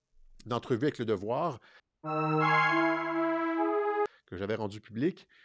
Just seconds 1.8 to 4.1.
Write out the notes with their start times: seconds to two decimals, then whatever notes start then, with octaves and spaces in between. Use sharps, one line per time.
2.03 D#3 E6
2.40 G#5 C6 C#6 F6 G#6 C7
2.69 E4
3.14 E4
3.57 G#4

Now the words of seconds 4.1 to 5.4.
que j'avais rendu public.